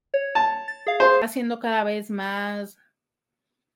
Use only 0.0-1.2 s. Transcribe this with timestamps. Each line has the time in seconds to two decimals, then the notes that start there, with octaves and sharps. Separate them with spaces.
0.14 C#5
0.35 A5
0.68 A6
0.87 G#4 F5
1.00 C5